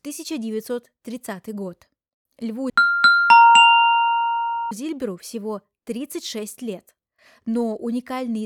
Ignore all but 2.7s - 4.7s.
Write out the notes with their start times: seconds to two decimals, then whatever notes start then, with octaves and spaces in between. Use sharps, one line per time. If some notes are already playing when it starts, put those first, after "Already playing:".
2.77 F6
3.04 F6
3.30 A#5
3.55 F7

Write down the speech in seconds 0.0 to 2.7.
1930 год. Льву